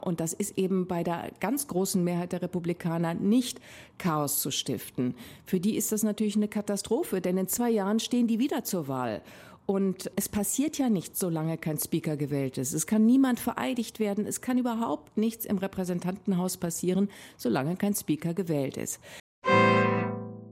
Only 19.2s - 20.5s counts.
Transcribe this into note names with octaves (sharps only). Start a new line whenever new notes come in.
A2 E3 G3 B3 C5